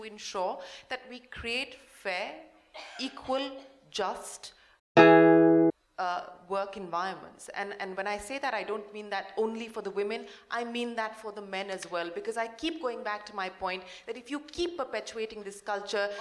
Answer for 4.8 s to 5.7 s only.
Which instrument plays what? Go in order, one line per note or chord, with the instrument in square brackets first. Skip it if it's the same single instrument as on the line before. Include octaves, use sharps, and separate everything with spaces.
[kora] E3 G#4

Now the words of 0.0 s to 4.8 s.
ensure that we create fair, equal, just,